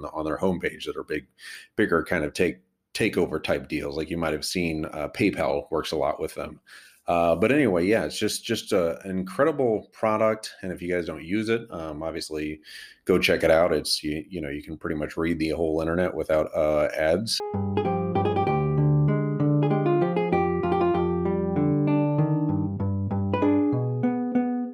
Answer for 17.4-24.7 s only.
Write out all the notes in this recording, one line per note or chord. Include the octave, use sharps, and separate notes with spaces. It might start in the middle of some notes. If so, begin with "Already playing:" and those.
Already playing: G#4
G2
G#4
F3 G4
G2 G4
G#4
G4
D2 G4
D3
G#3
D3
G#4
G#3 G4
F4
F3 G4
G#4
F2 G4
F2 F4
G4
F4
F2 G4
G3
D3
D4
D#3
G2
G2
G2
B4
D4 G#4
B2
B3
B3